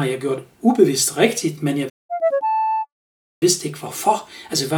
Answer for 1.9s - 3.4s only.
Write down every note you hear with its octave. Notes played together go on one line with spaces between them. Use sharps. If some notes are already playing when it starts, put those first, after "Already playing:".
F5
E5
C#5
A5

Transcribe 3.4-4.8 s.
vidste ikke hvorfor. Altså, hvad,